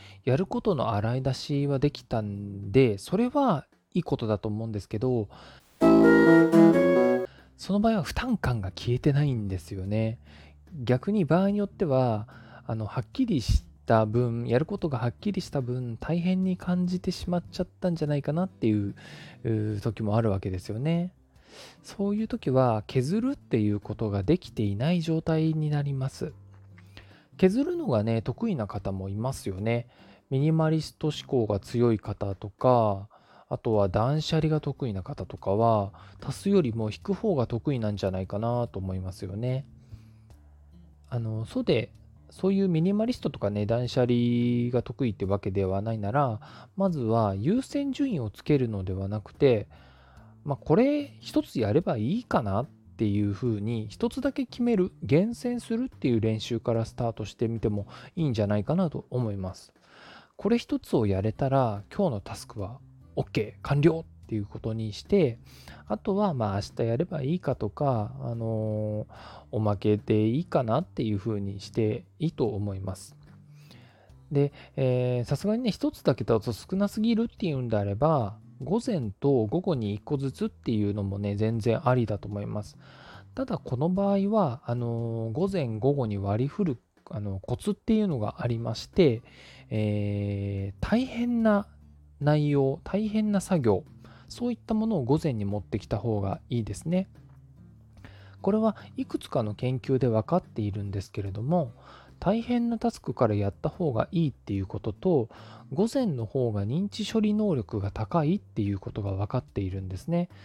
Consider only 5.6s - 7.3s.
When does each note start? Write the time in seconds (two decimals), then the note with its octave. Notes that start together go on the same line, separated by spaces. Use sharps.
5.81 A1 E5
6.02 A#4
6.26 E3
6.53 E3 G#3
6.73 F2 C#5
6.95 B2